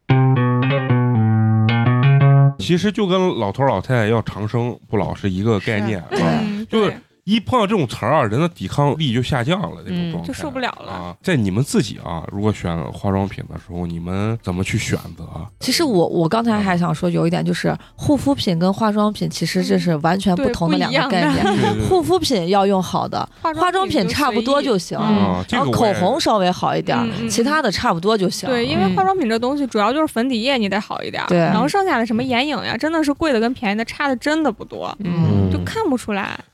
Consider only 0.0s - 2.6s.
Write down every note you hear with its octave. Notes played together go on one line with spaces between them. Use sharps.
C3
B2
C3
C#3
C3
B2
A2
A#2
B2
C#3
C#3